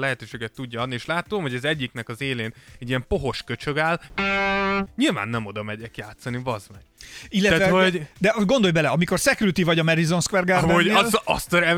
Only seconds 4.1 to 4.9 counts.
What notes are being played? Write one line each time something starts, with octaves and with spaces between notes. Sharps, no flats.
G3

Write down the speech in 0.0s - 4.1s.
lehetőséget tudja adni, és látom, hogy az egyiknek az élén egy ilyen pohos köcsög áll,